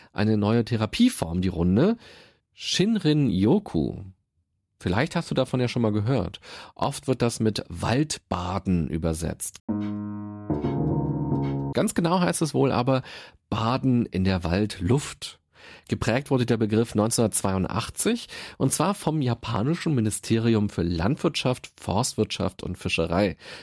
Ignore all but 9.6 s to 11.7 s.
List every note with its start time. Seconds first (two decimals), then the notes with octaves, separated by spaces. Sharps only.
9.69 G#2
10.50 D2 D3
10.64 C#2 C#3
10.76 D#2 D#3
10.90 C#2 C#3
11.31 C#2 C#3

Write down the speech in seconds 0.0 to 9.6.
eine neue Therapieform die Runde. Shinrin Yoku. Vielleicht hast du davon ja schon mal gehört. Oft wird das mit Waldbaden übersetzt.